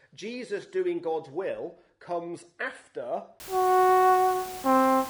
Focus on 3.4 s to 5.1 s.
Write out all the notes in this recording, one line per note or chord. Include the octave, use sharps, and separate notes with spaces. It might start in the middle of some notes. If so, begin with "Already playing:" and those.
F#4
C4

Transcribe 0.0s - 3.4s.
Jesus doing God's will comes after